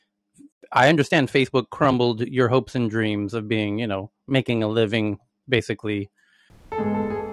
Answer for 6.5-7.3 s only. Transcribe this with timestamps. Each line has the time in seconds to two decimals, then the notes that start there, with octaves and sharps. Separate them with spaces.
6.72 A4
6.78 G#2 G#3 B3 G#4
6.94 A4
7.10 G#4